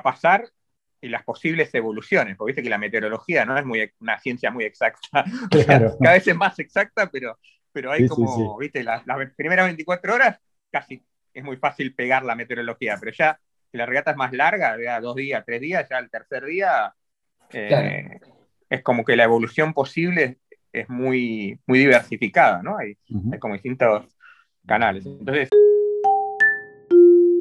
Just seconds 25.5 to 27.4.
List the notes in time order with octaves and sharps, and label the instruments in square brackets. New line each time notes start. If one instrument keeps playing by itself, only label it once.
[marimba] G#4
G5
A6
F4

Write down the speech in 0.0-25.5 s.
pasar y las posibles evoluciones, porque viste que la meteorología no es muy, una ciencia muy exacta, cada vez es más exacta, pero, pero hay como, viste, las, primeras 24 horas casi es muy fácil pegar la meteorología, pero ya si la regata es más larga, ya dos días, tres días, ya el tercer día eh, es como que la evolución posible es muy, muy diversificada, ¿no? Hay, como distintos canales. Entonces,